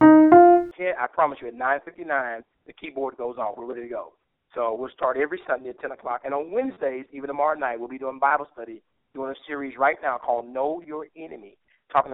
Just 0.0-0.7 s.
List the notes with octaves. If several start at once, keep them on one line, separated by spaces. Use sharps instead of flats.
D#4
F4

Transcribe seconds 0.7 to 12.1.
10, I promise you, at 9:59, the keyboard goes on. We're ready to go. So we'll start every Sunday at 10 o'clock. And on Wednesdays, even tomorrow night, we'll be doing Bible study, doing a series right now called Know Your Enemy, talking